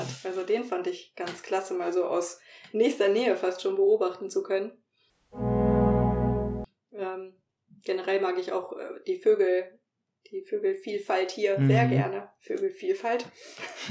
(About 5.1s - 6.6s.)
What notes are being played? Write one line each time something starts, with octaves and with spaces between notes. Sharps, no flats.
B1 B2 G#3 B3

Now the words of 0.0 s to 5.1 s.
hat. Also den fand ich ganz klasse, mal so aus nächster Nähe fast schon beobachten zu können.